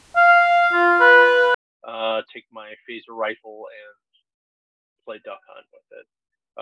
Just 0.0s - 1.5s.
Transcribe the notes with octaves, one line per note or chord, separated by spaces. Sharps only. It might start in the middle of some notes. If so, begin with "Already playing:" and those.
F5
F4
B4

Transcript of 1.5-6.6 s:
uh, take my phaser rifle and play duck hunt with it.